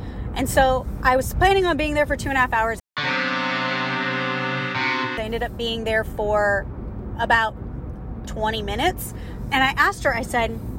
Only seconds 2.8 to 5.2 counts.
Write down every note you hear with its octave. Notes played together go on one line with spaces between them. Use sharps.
D3
C3 F#3 B3 D4 G4 C5
C3 B3 D4 F#4 C5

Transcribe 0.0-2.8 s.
And so I was planning on being there for two and a half hours.